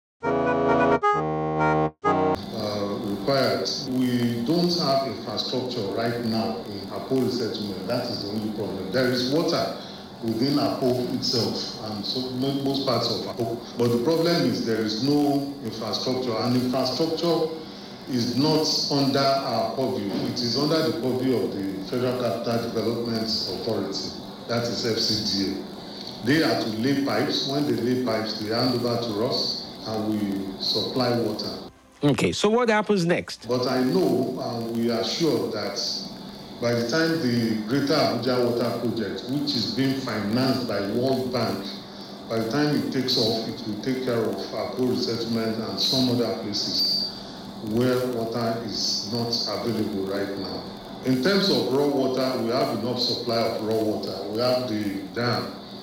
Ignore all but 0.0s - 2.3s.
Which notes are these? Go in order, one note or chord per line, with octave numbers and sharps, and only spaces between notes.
E2 C#3 E3 A#4
B4
A#4
B4
A#4
G#4
D#2 D#3
A#4
F#2 D#3 G#4